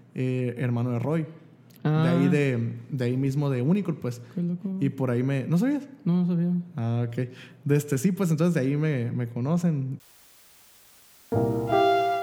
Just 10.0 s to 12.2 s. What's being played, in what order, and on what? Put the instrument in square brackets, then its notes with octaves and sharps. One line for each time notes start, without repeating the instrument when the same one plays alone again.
[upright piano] C2 A#2 A#3
[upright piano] E4 G4 [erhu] F5